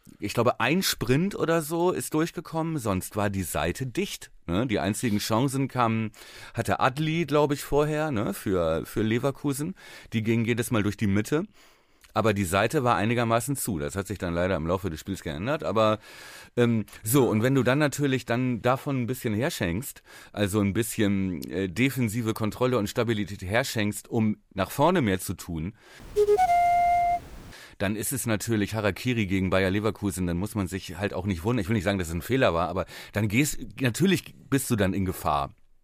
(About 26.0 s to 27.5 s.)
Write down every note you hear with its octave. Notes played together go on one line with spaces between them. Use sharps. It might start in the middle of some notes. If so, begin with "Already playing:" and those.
G#4
G#4
F#5
F5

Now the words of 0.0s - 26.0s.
ich glaube, ein Sprint oder so ist durchgekommen, sonst war die Seite dicht. Ne? Die einzigen Chancen kamen, hatte Adli, glaube ich, vorher, ne, für, für Leverkusen. Die gingen jedes Mal durch die Mitte aber die Seite war einigermaßen zu. Das hat sich dann leider im Laufe des Spiels geändert. Aber ähm, so, und wenn du dann natürlich dann davon ein bisschen herschenkst, also ein bisschen äh, defensive Kontrolle und Stabilität herschenkst, um nach vorne mehr zu tun,